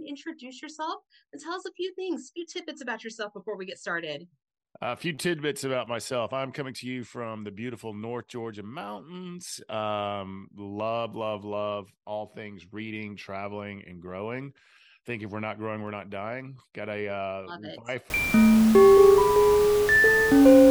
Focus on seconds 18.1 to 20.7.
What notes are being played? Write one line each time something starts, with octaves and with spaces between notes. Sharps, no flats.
D7
A3
G4
G#4
B5
G#4
A6
A4
C#4
C5